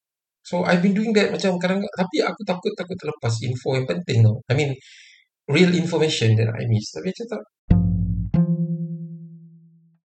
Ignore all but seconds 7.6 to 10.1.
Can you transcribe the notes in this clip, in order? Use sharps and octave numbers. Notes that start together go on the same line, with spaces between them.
A1 G2 F3
E3 F3